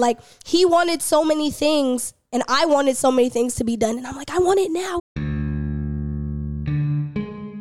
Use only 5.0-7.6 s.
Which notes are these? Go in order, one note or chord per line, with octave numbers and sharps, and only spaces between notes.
D2
D3
G#3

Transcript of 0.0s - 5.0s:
Like he wanted so many things and I wanted so many things to be done and I'm like I want it now.